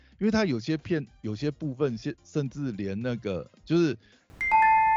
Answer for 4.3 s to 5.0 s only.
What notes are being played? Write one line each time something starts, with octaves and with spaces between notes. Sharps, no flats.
C7
A5
A6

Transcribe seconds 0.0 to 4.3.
因为它有些片有些部分甚甚至连那个就是。